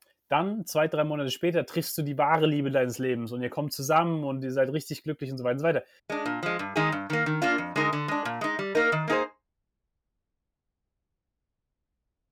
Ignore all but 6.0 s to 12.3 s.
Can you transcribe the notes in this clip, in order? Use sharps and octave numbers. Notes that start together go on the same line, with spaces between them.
G#3 D4
A#2
F3 G#3
G2
D#3 G#3 D#4 G#4
G2
D#3 A#3
D#3
A#3 D4 F4
F2
D3 G#3 D#4 A#4
D3
G#3 D4
A#2
G#3 D#4
G3
A#3 D#4 A#4
D#3
A#3 D#4 G#4 C5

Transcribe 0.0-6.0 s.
dann, zwei, drei Monate später, triffst du die wahre Liebe deines Lebens und ihr kommt zusammen und ihr seid richtig glücklich und so weiter und so weiter.